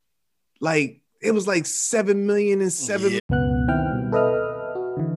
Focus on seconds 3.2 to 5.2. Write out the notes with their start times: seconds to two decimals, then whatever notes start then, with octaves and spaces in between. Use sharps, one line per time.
3.29 C#2 F#2 B2 B3 F#5 F#6
3.68 D#3 C4 E4 G5 F6
3.91 B2 G3
4.12 A4 B4 D#5 E5 D#6 F6
4.75 F#4
4.97 D3 E3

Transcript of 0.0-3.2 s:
Like it was like 7 million and 7 million.